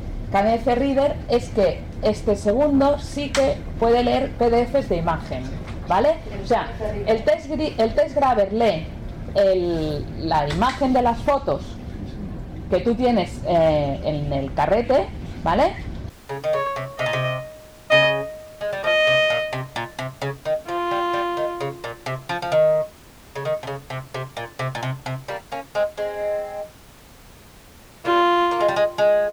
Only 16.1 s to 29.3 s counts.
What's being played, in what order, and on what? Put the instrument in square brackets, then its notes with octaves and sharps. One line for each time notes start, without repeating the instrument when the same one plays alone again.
[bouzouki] C#3
D#3
[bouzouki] C#3 [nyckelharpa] C#5
[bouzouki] C3
[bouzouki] C3 [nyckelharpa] D#5
[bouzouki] A#2
C3
[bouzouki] C#3 [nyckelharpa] D#5
[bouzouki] G#3
G3
[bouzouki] F3 [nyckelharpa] D#5
[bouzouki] C3
A#2
C3
A#2
C3
C#3
D#3
[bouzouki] F3 [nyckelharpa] F4
[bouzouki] G3
G3
D#3
C#3
A#2
C3
F3
F3
D#3
C#3
D#3
C3
C#3
C3
C3
A#2
C3
A#2
C3
C3
G3 A#3
A#3 C#4
G#3 C4
G#3 C4
[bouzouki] G3 A#3 [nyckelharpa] F4
[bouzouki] A#3
G#3
G3
G#3
G#3